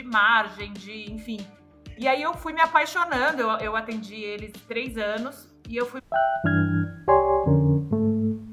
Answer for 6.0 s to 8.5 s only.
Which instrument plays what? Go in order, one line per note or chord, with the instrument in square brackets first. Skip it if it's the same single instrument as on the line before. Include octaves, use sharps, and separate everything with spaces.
[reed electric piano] E5 G5 F#6
G2 E3 D4 F6 G#6
C2 G4 C#5 D5 G#5 C6
F2 D3 C#4 A#4
G#2 A3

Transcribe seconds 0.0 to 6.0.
margem, de enfim. E aí eu fui me apaixonando, eu, eu atendi eles três anos e eu fui